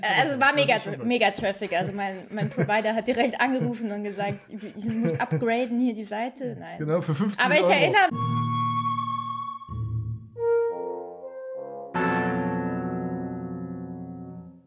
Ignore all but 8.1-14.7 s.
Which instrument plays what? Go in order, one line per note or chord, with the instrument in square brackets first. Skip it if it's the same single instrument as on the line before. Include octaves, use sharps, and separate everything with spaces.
[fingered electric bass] A#2 D#3 A#3 [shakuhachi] C#6
[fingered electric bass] D#1 A2
[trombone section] A#4
F2
C5
C#2
[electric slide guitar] F2 B2 F#3 A4 A5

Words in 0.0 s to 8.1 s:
Also zurücknehmen. war mega, mega Traffic. Also mein, mein Provider hat direkt angerufen und gesagt, ich muss upgraden hier die Seite. Nein. Genau, für 15 Aber ich Euro. erinnere